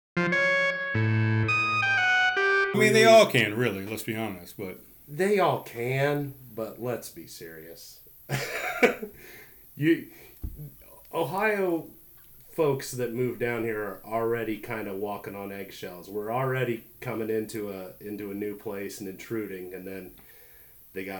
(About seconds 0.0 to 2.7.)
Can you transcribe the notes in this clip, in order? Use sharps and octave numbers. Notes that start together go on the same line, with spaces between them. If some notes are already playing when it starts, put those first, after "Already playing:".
F3
C#5
A2
D#6
G5
F#5
G4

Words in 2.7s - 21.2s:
mean, they all can really. Let's be honest, but They all can, but let's be serious. you Ohio folks that move down here are already kind of walking on eggshells. We're already coming into a into a new place and intruding and then they got